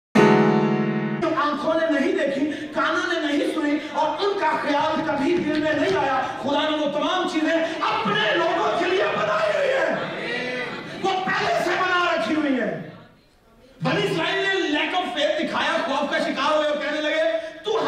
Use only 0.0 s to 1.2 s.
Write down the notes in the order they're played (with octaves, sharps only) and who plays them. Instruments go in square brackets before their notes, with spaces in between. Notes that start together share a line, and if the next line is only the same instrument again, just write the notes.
[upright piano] D3 E3 F#3 G#3 A3